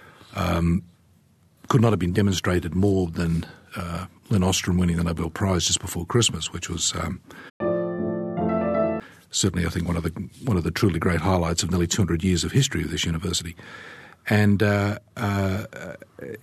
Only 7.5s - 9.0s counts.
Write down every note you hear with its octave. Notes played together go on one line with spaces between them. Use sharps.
A2 F3 A3 D5
A2 F3 A3
F2 E3 A3 F5
E5
D5
E3 A3 E5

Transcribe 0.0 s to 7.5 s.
um, could not have been demonstrated more than uh, Lin Ostrom winning the Nobel Prize just before Christmas, which was um,